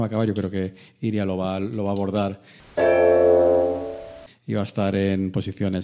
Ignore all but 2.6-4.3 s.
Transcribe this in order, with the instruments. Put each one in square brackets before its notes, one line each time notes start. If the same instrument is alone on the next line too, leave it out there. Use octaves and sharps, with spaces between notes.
[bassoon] F2 [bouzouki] C#4 A4 G5 [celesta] D5 E5